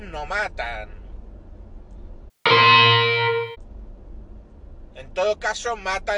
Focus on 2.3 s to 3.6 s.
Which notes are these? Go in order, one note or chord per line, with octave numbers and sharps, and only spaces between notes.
A#4 C6